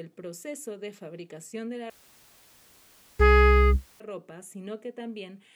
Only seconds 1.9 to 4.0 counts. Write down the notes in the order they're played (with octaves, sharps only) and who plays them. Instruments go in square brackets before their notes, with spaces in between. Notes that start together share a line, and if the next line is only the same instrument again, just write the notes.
[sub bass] C2 [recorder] G#4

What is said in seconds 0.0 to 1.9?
el proceso de fabricación de la